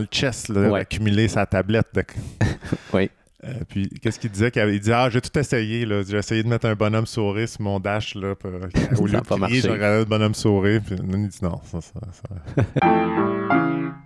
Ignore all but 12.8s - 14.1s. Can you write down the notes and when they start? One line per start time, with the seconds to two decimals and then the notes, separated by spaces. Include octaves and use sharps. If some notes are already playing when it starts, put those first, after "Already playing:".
12.82 F2 E3 A3 G5
13.17 A2 G3
13.50 C#3 E3 F5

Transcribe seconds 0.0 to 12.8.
chest, là, Ouais. accumulée sa tablette. de- Oui. Euh, puis qu'est-ce qu'il disait? Il disait Ah, j'ai tout essayé. là. J'ai essayé de mettre un bonhomme sourire sur mon dash. Là, pour- au lieu de crier, regardais le bonhomme sourire. Puis il dit non, ça, ça, ça.